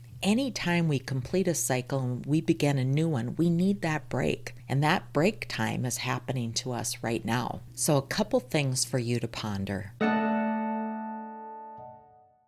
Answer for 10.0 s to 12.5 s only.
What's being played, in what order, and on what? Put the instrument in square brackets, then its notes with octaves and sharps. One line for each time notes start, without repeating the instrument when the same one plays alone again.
[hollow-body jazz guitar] A3 D4 [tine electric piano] D#5 F#5 A5